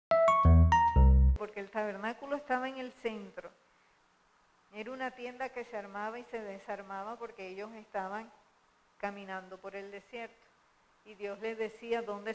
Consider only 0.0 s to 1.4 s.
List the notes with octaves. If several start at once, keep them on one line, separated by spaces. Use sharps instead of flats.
E5
C#6
E2
A#5
C2